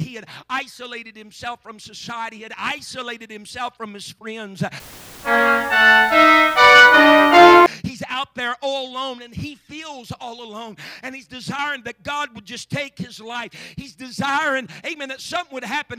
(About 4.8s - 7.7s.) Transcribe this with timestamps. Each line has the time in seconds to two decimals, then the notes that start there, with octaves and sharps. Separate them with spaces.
5.26 A#3 C#4
5.70 A3 F#5 A5
6.11 D#4 E5
6.57 B4 D5 F#5 F#6
6.92 G3 D4 D#5
7.32 D#4 F4 A4 F5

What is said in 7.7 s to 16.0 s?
He's out there all alone and he feels all alone. And he's desiring that God would just take his life. He's desiring, amen, that something would happen.